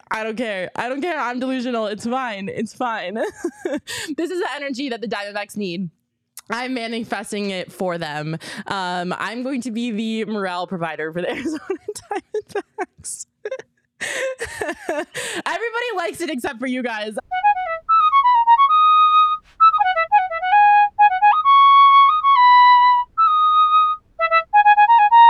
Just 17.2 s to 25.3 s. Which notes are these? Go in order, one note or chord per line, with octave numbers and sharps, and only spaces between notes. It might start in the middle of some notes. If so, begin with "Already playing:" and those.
F#5
G#5
F#5
E5
E6
D#6
C#6
B5
A#5
A#5
C#6
D#6
E6
D#6
G#5
F#5
E5
G#5
F#5
E5
F#5
G#5
G#5
F#5
G#5
D#6
C#6
D#6
C#6
B5
E6
D#6
E5
E5
G#5
G#5
G#5
A#5
G#5
A#5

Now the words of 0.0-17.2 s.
I don't care. I don't care. I'm delusional. It's fine. It's fine. this is the energy that the Diamondbacks need. I'm manifesting it for them. Um, I'm going to be the morale provider for the Arizona Diamondbacks. Everybody likes it except for you guys.